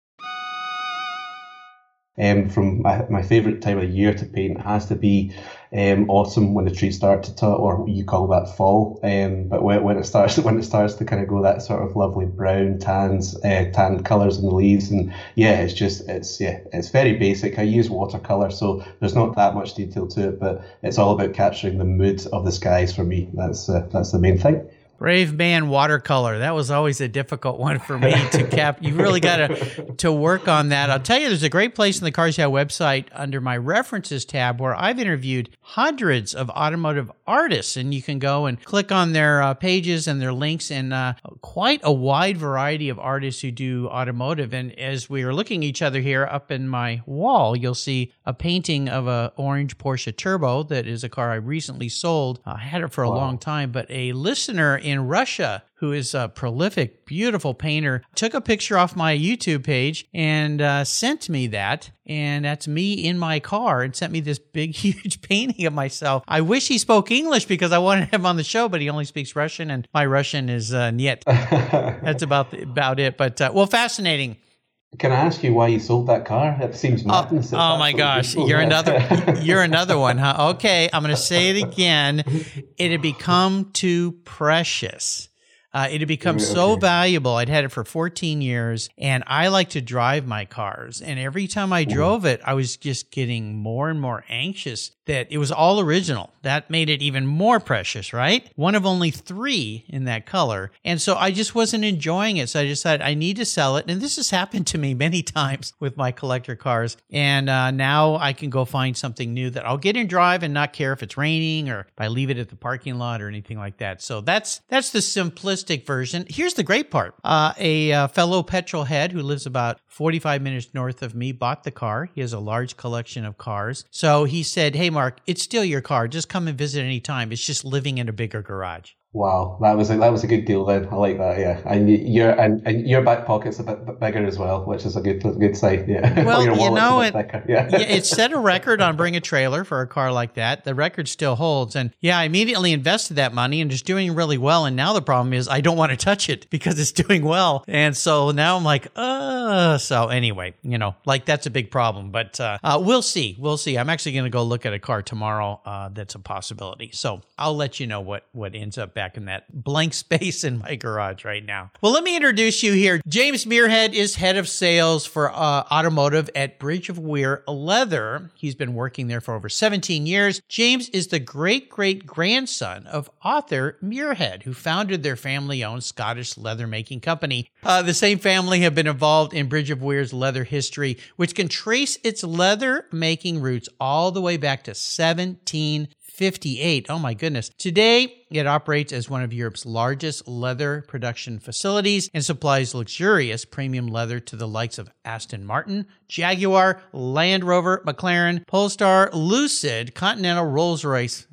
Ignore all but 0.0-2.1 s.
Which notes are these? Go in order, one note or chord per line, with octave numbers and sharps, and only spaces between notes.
F#5 D#6